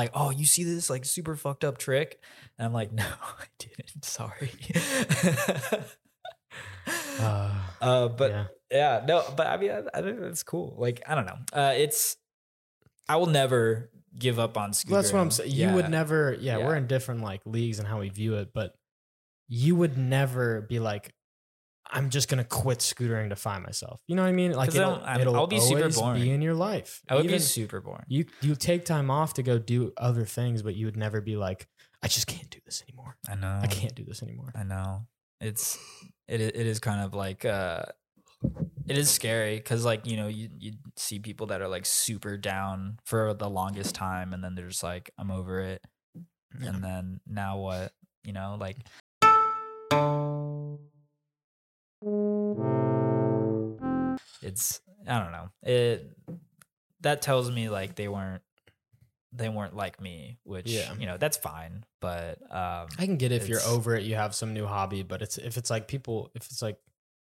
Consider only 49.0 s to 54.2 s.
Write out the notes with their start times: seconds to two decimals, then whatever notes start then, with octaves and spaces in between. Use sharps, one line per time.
49.22 A4
49.91 D3
52.03 G#3
52.55 A2 C3
53.80 F1 C4